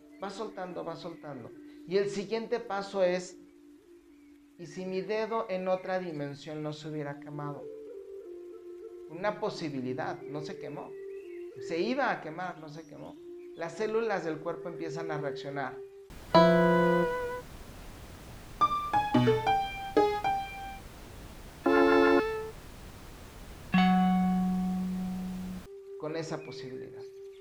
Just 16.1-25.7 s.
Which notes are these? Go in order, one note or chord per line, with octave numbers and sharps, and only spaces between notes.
F3 E4 B4
D6
G#5
B2
A4
G5
G#4
G5
C#4 F4 A4
F#3 F#5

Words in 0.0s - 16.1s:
vas soltando, vas soltando. Y el siguiente paso es, ¿y si mi dedo en otra dimensión no se hubiera quemado? Una posibilidad, no se quemó se iba a quemar, no se quemó. Las células del cuerpo empiezan a reaccionar